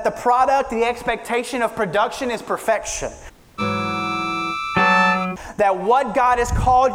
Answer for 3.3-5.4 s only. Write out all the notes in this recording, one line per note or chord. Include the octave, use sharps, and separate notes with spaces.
G#2 E3 F#3 D6 E6
F#3 G3 B3 G4 A5